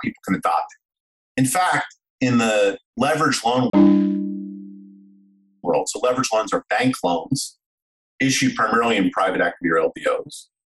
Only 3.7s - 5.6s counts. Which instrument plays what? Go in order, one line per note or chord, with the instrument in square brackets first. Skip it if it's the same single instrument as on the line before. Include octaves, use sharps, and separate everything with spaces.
[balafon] G3 D4 E4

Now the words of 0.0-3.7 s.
people can adopt it. In fact, in the leverage loan